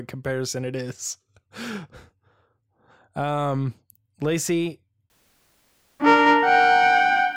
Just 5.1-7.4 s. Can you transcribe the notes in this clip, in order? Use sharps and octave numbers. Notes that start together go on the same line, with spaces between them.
D4 A#4
F#5 G5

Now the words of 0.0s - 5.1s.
a comparison it is. um, Lacey,